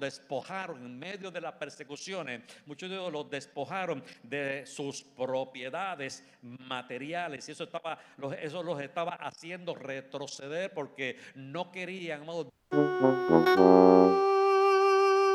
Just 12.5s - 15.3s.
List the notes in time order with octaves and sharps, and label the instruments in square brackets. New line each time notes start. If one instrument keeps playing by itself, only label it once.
[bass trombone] D3 [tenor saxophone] F#4
[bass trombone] C3
E2
[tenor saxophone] F#4
[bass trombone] F#2 [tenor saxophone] G4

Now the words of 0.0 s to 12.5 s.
despojaron en medio de las persecuciones, muchos de ellos los despojaron de sus propiedades materiales y eso, estaba, eso los estaba haciendo retroceder porque no querían, amados,